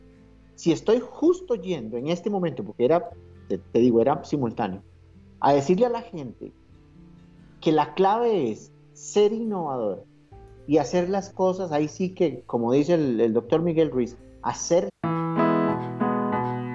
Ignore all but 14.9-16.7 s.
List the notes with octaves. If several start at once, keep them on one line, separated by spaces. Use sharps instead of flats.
E3
G#3 B3 E4
B2
G#3 B3 F#4
B2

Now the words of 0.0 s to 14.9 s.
si estoy justo yendo en este momento, porque era, te, digo, era simultáneo, a decirle a la gente que la clave es ser innovador y hacer las cosas, ahí sí que, como dice el, el doctor Miguel Ruiz, hacer